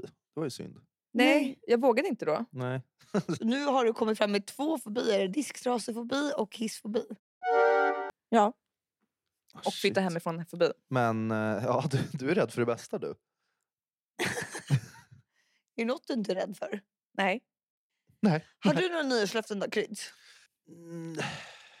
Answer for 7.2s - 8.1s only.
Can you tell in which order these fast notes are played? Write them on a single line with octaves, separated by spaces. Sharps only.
F#5 A#4 D4 G4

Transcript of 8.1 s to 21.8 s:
Ja. Ah, Och flytta hemifrån fobi. Men eh, ja, du, du är rädd för det bästa du. Är det något du inte är rädd för? Nej. Nej. Har du några nyårslöften då, Kryds? Mm.